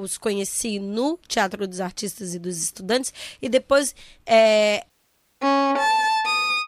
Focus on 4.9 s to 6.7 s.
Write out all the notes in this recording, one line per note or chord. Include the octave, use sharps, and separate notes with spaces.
C#4
A5
D#6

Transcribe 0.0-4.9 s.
os conheci no Teatro dos Artistas e dos Estudantes e depois é,